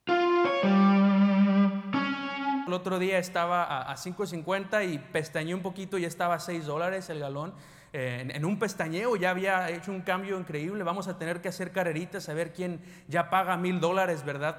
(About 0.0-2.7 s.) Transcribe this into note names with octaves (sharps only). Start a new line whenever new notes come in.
F4
C#5
G3
C#4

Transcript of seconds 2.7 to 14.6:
El otro día estaba a, 5.50 y pestañeé un poquito y estaba a 6 dólares el galón. Eh, en, un pestañeo ya había hecho un cambio increíble. Vamos a tener que hacer carreritas a ver quién ya paga mil dólares, ¿verdad?